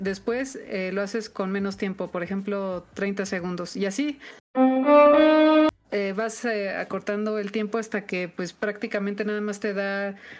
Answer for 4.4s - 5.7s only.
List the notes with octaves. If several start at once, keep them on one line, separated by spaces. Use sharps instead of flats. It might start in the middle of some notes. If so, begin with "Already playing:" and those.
C4
D4
D#4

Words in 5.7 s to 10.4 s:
eh, vas eh, acortando el tiempo hasta que pues prácticamente nada más te da,